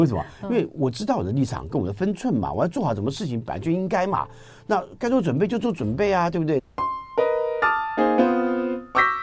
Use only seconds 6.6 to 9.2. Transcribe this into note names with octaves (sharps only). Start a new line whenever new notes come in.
C6
A#4 B4 D#5
A5 D6 D#6 F6 A6
A#3 D#4 G#4 C5
B3 C4 F4 C5
C#6 D6 E6 G6 A#6 B6